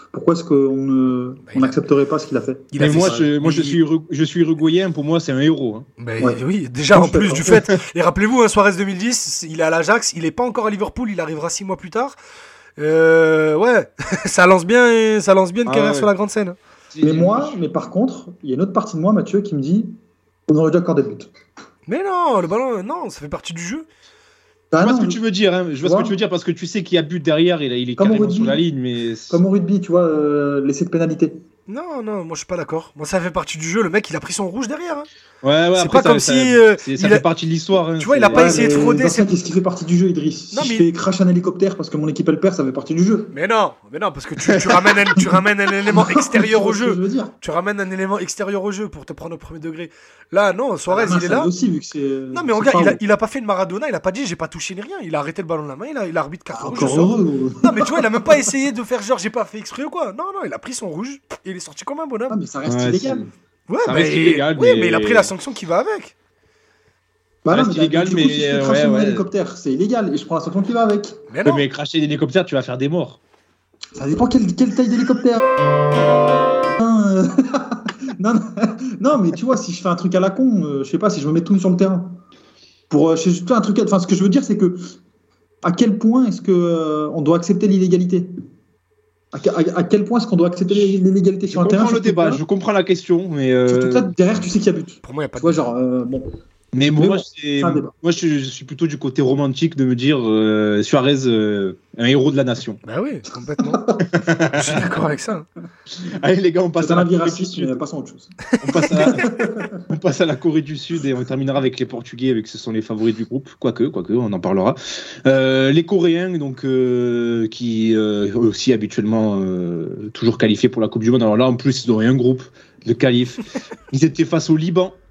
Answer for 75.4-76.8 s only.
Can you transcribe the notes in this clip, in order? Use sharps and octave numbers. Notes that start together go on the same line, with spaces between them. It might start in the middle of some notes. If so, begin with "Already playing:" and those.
Already playing: C4 G4 C5 E5
D3
G3 B3 F4
C4
G4